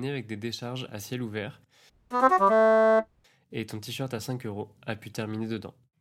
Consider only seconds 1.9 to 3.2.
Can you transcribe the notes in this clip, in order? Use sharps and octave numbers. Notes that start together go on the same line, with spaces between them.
B3
C4
F#4
G3
A3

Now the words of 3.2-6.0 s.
et ton t-shirt à 5 euros a pu terminer dedans.